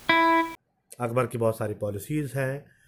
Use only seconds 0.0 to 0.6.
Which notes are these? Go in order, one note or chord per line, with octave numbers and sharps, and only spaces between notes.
E4